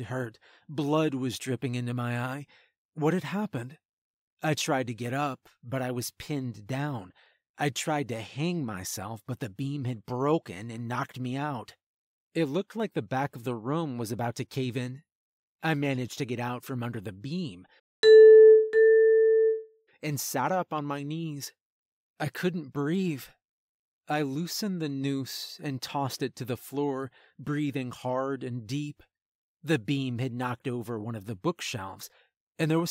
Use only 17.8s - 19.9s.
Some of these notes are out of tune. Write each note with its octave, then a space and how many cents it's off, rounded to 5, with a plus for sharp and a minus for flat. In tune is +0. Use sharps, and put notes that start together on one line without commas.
A4 -10
A4 +15